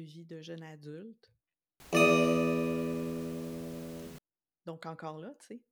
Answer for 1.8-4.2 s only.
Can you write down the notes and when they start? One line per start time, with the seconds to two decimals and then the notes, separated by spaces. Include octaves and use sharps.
1.93 E2 D5 D#6